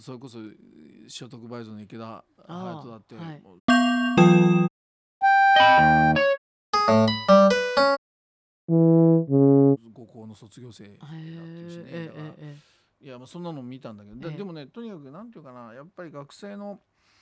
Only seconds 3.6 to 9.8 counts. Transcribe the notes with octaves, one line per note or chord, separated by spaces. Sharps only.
B3 F5 C#6 G6 F7
E3 F#3 F4 G5 D#6 E7
G5
D#5 B5
D#2
C#5
G#4
A2
B5
G3
B4
C#4
E3
C#3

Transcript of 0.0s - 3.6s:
それこそ所得倍増の池田隼人だって、はい、